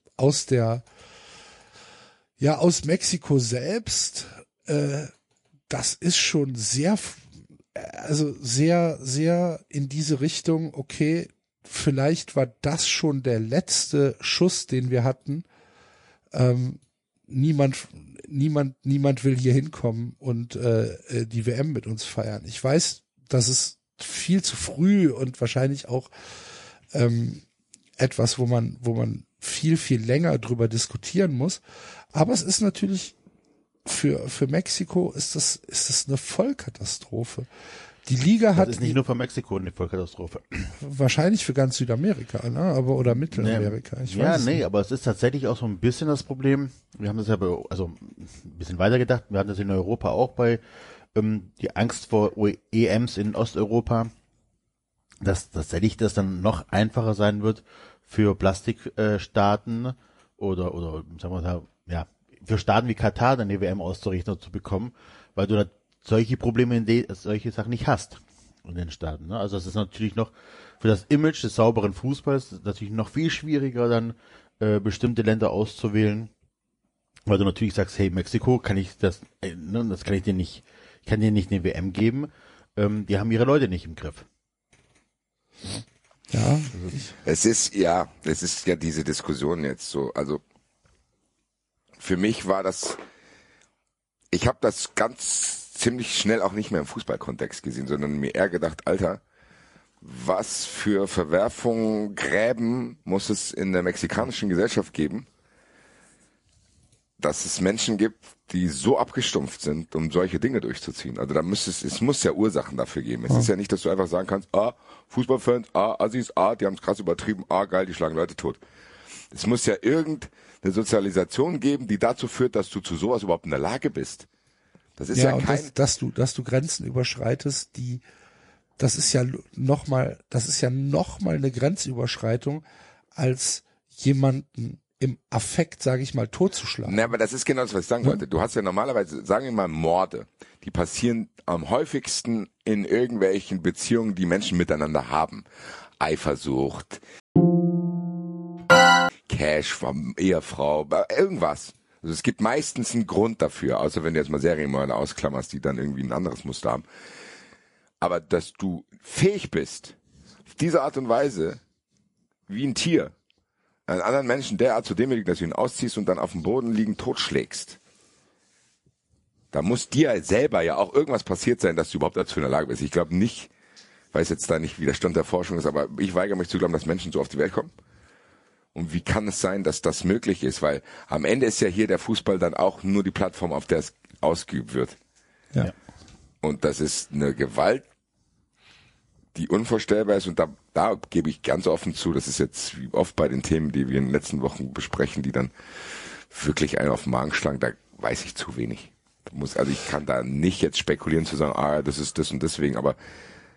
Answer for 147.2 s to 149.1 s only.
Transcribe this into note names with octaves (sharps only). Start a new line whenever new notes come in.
E3 F3
F3 C4 C5 B5 F6 F#6 B6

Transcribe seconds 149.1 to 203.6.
Cash vom Ehefrau, irgendwas. Also es gibt meistens einen Grund dafür, außer wenn du jetzt mal Serienmörder ausklammerst, die dann irgendwie ein anderes Muster haben. Aber dass du fähig bist, auf diese Art und Weise, wie ein Tier, einen anderen Menschen derart zu demütigen, dass du ihn ausziehst und dann auf dem Boden liegen totschlägst. Da muss dir selber ja auch irgendwas passiert sein, dass du überhaupt dazu in der Lage bist. Ich glaube nicht, weiß jetzt da nicht, wie der Stand der Forschung ist, aber ich weigere mich zu glauben, dass Menschen so auf die Welt kommen. Und wie kann es sein, dass das möglich ist? Weil am Ende ist ja hier der Fußball dann auch nur die Plattform, auf der es ausgeübt wird. Ja. Und das ist eine Gewalt, die unvorstellbar ist. Und da, da gebe ich ganz offen zu, das ist jetzt wie oft bei den Themen, die wir in den letzten Wochen besprechen, die dann wirklich einen auf den Magen schlagen, da weiß ich zu wenig. Da muss, also ich kann da nicht jetzt spekulieren zu sagen, ah, das ist das und deswegen, aber